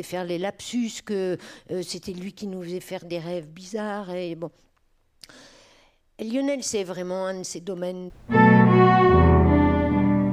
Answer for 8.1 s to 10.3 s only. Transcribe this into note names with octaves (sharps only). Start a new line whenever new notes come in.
B2 F#3 A3 A4
F#4
E2 C3 G3
D4
B2 G3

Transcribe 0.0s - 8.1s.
faire les lapsus, que c'était lui qui nous faisait faire des rêves bizarres. Et bon. Lionel, c'est vraiment un de ses domaines